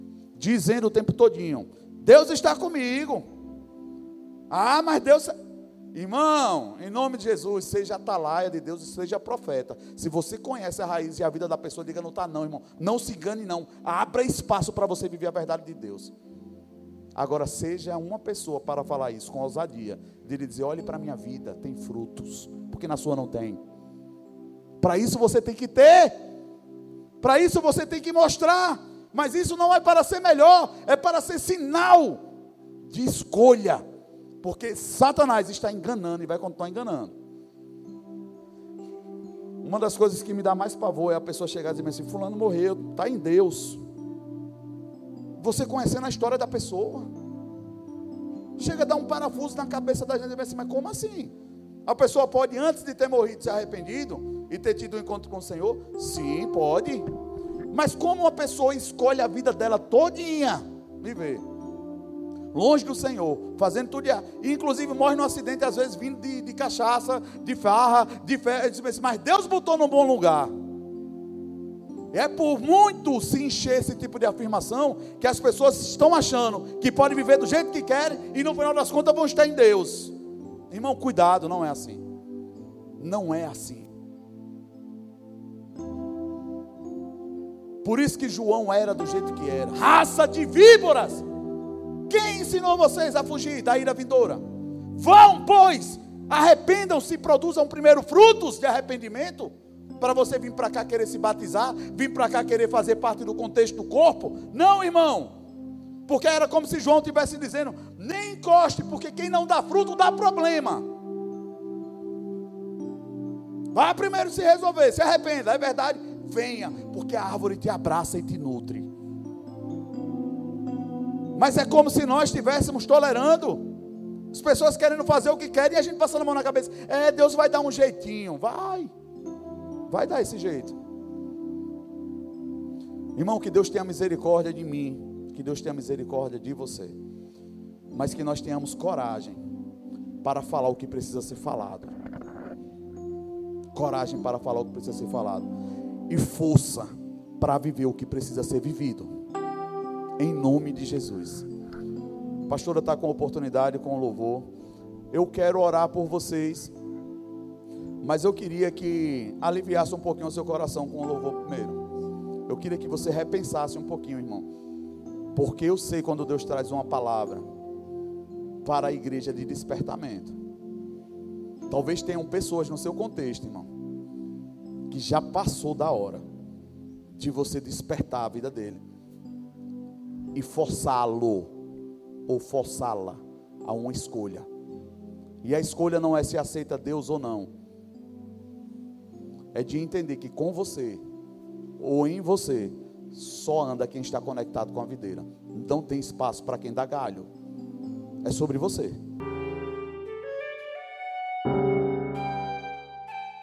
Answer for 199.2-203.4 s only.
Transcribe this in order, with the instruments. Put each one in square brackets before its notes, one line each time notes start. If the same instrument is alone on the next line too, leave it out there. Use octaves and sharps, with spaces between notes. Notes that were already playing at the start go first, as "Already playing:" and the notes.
Already playing: [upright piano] E2 C#3 [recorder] G4
[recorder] A4
C#5
D5
D5
F#5
[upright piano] C#2 C#3 G3 B3
[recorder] G5
A5
G5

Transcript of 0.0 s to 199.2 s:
dizendo o tempo todinho: Deus está comigo. Ah, mas Deus. Irmão, em nome de Jesus, seja atalaia de Deus e seja profeta. Se você conhece a raiz e a vida da pessoa, diga: não está, não, irmão. Não se engane, não. Abra espaço para você viver a verdade de Deus. Agora, seja uma pessoa para falar isso com ousadia, de lhe dizer: olhe para a minha vida, tem frutos, porque na sua não tem. Para isso você tem que ter. Para isso você tem que mostrar. Mas isso não é para ser melhor, é para ser sinal de escolha. Porque Satanás está enganando e vai continuar enganando. Uma das coisas que me dá mais pavor é a pessoa chegar e dizer assim: Fulano morreu, está em Deus. Você conhecendo a história da pessoa. Chega a dar um parafuso na cabeça da gente e dizer assim: Mas como assim? A pessoa pode, antes de ter morrido, se arrependido, e ter tido um encontro com o Senhor? Sim, pode. Mas como uma pessoa escolhe a vida dela todinha, viver longe do Senhor, fazendo tudo errado, inclusive morre num acidente, às vezes vindo de, de cachaça, de farra, de fé, mas Deus botou num bom lugar. É por muito se encher esse tipo de afirmação que as pessoas estão achando que podem viver do jeito que querem e no final das contas vão estar em Deus. Irmão, cuidado, não é assim. Não é assim. Por isso que João era do jeito que era. Raça de víboras. Quem ensinou vocês a fugir da ira vindoura? Vão, pois, arrependam-se e produzam primeiro frutos de arrependimento. Para você vir para cá querer se batizar, vir para cá querer fazer parte do contexto do corpo. Não, irmão. Porque era como se João estivesse dizendo: nem encoste, porque quem não dá fruto dá problema. Vá primeiro se resolver, se arrependa, é verdade? Venha, porque a árvore te abraça e te nutre. Mas é como se nós estivéssemos tolerando. As pessoas querendo fazer o que querem e a gente passando a mão na cabeça. É, Deus vai dar um jeitinho. Vai. Vai dar esse jeito. Irmão, que Deus tenha misericórdia de mim. Que Deus tenha misericórdia de você. Mas que nós tenhamos coragem para falar o que precisa ser falado. Coragem para falar o que precisa ser falado. E força para viver o que precisa ser vivido. Em nome de Jesus. A pastora está com oportunidade, com louvor. Eu quero orar por vocês. Mas eu queria que aliviasse um pouquinho o seu coração com o louvor primeiro. Eu queria que você repensasse um pouquinho, irmão. Porque eu sei quando Deus traz uma palavra para a igreja de despertamento. Talvez tenham pessoas no seu contexto, irmão, que já passou da hora de você despertar a vida dele e forçá-lo ou forçá-la a uma escolha. E a escolha não é se aceita Deus ou não é de entender que com você ou em você só anda quem está conectado com a videira. Não tem espaço para quem dá galho. É sobre você.